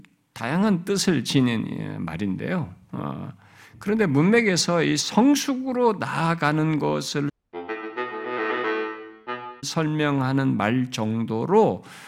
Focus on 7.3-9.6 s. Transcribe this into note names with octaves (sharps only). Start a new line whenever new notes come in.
F2
A2
A2
B2
A2
B2
A2
B2
A2
B2